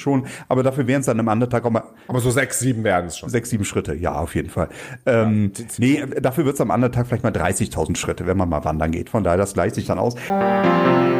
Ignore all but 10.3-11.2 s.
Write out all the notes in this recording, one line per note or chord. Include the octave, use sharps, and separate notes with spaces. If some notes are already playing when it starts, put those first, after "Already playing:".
Already playing: G3 G4
A#2
F3 C4 F4
C3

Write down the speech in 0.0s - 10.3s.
schon. Aber dafür wären es dann am anderen Tag auch mal Aber so sechs, sieben werden es schon. sechs, sieben Schritte, ja, auf jeden Fall. Ähm, nee, dafür wird es am anderen Tag vielleicht mal 30.000 Schritte, wenn man mal wandern geht. Von daher, das gleicht sich dann aus.